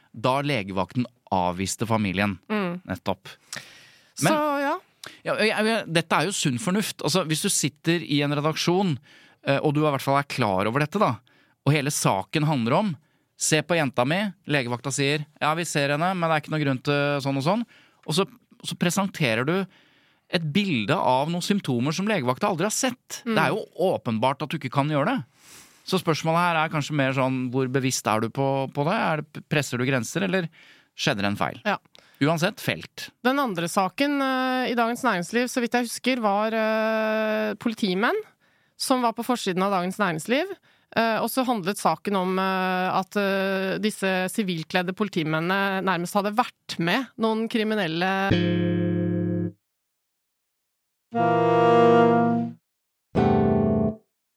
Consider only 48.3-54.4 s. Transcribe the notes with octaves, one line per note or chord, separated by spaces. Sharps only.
G#2 F3
A#2 E3 A#3
E2 G2 C3 A3 G4 F#5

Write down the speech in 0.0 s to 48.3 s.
da legevakten avviste familien. Nettopp. Men- Mm. så ja. Ja, dette er jo sunn fornuft. Altså, hvis du sitter i en redaksjon, eh, og du i hvert fall er klar over dette, da, og hele saken handler om Se på jenta mi, legevakta sier ja, vi ser henne, men det er ikke noe grunn til sånn og sånn. Og så, så presenterer du et bilde av noen symptomer som legevakta aldri har sett. Det er jo åpenbart at du ikke kan gjøre det. Så spørsmålet her er kanskje mer sånn hvor bevisst er du på, på det? Det? Presser du grenser, eller skjedde det en feil? ja. Uansett, felt. Den andre saken uh, i Dagens Næringsliv, så vidt jeg husker, var uh, politimenn som var på forsiden av Dagens Næringsliv. Uh, og så handlet saken om at disse sivilkledde politimennene nærmest hadde vært med noen kriminelle